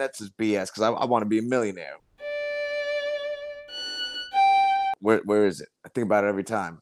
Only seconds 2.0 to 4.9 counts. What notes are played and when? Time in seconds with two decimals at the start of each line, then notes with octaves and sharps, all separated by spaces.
2.22 D5
3.71 F#6
4.34 G5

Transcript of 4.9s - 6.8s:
Where where is it? I think about it every time.